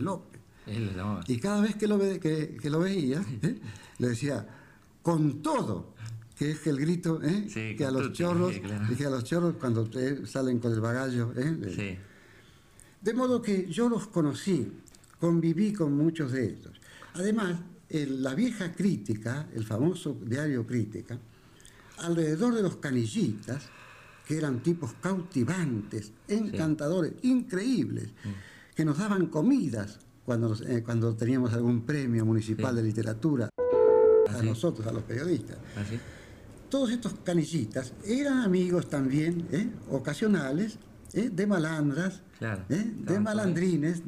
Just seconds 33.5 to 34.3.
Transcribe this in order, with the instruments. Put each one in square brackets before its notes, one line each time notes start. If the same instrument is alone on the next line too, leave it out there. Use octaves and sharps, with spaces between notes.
[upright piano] B4
A4
A4
A4